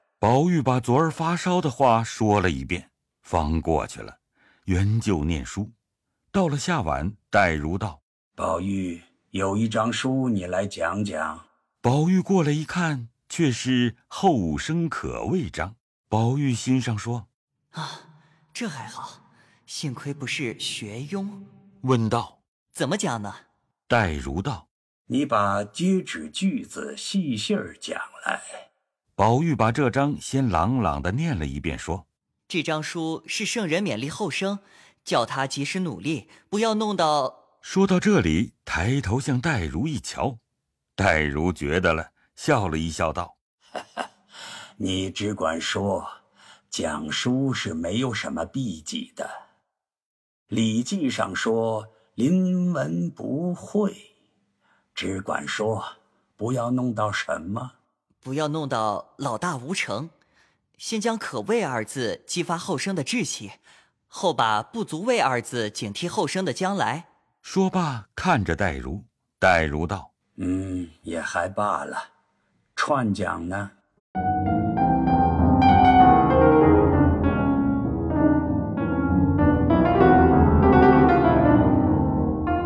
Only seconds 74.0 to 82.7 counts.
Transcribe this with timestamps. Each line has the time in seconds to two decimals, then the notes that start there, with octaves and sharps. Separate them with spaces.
74.15 G1 F#2 D#3 F#5
74.45 A1 A2 E3 F5
74.76 C2 C3 E3 G5
75.07 E2 C#3 F3 G5
75.38 G1 F2 C3 F3
75.62 G5
75.69 C2 C3 F3 F#5
75.85 F#5
76.00 D#2 C#3 E3
76.30 D#2 D#3 C5
76.41 A#4
76.52 A#4
76.61 F1 F2 C#3 E3 G#4
76.92 E1 D#2 C#3 D4
77.22 C#2 B2 C#4
77.53 C2 A#2 F3
77.84 E2 C#3 E3
78.10 D#4
78.16 E2 C3 F3 D4
78.46 A1 G#2 F3
78.77 E2 C3 E3 C#4
78.92 C#4
79.08 F#1 F#2 D3 F3
79.38 F1 E2 B2 D4
79.69 B2 E4
79.72 B1
79.85 F4
79.95 G4
80.00 F1 E2 C3 E3 F#4
80.31 E1 D2 C#3
80.62 D2 C3 F3 G4
80.73 F#4
80.82 G4
80.93 D#2 C#3 E3 F#4
81.09 F4
81.24 C2 A#2 F3 E4
81.33 D#4
81.45 D4
81.54 G1 F2 C3 D#3
81.85 D2 C3 D#3
82.16 F1 D#2 D#3
82.47 D#3 F4